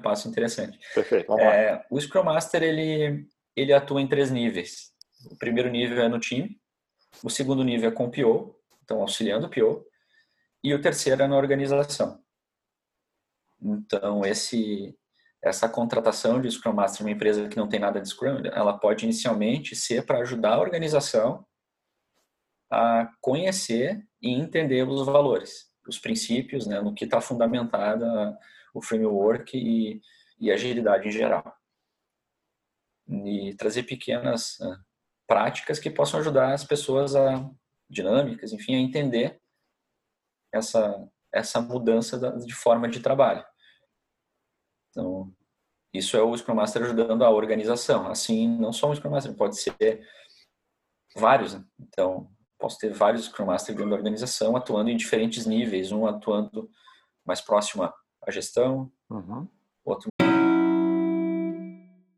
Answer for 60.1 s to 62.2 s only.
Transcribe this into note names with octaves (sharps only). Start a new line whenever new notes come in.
F#3 C#4 D#4 E4 F#4